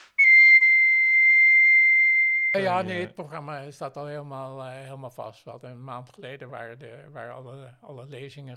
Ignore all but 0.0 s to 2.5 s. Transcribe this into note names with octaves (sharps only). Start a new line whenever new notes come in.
C#7
C7
C7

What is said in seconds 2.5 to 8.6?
ja, nee, het programma staat al helemaal, uh, helemaal vast. We hadden een maand geleden waren, de, waren alle, alle lezingen